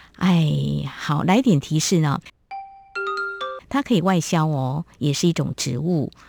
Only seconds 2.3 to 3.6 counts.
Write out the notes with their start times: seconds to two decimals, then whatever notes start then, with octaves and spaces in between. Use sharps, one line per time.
2.51 G5
2.95 G4 F6
3.07 D#6
3.17 F6
3.41 C5 D6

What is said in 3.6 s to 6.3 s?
它可以外销哦，也是一种植物。